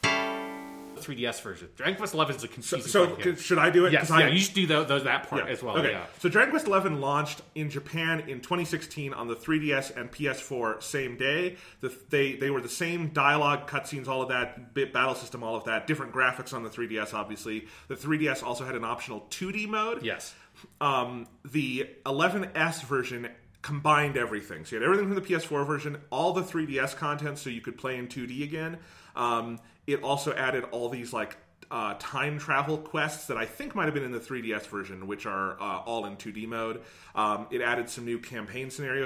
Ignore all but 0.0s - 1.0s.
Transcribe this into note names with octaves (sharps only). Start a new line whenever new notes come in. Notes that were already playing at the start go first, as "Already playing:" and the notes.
G3 C#4 E4 A4 F5